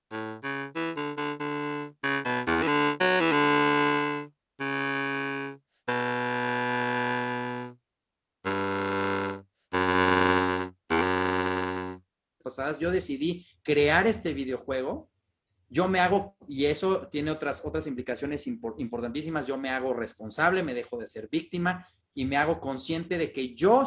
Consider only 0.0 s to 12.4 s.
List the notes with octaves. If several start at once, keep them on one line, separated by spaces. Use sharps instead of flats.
A2
C#3
E3
D3
D3
D3
C#3
B2
E2
E3
D3
F#3
E3
D3
C#3
B2
G2
F#2
E2
F#2